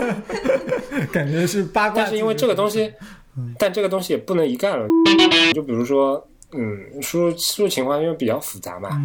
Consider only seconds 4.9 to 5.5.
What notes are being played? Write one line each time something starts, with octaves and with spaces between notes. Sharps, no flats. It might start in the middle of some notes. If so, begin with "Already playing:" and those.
Already playing: E4
G3
F#3
E3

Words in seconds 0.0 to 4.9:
感觉是八卦，但是因为这个东西，但这个东西也不能一概论。